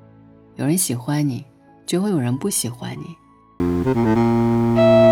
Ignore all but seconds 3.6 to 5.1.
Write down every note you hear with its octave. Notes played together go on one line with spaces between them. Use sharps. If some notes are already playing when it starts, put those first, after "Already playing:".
Already playing: F2
C3
A#2
A2
A#2
E5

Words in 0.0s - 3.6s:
有人喜欢你，就会有人不喜欢你；